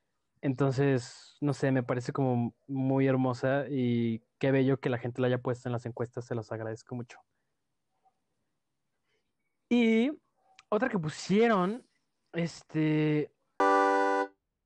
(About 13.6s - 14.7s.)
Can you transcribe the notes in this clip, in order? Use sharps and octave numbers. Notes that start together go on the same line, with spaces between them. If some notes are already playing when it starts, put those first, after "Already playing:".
Already playing: D4 G4 B4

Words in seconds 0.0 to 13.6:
Entonces, no sé, me parece como muy hermosa y qué bello que la gente la haya puesto en las encuestas, se los agradezco mucho. Y otra que pusieron, este,